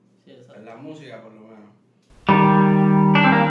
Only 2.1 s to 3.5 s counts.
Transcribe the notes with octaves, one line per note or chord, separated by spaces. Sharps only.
D#3 G3
D4
C4
A#3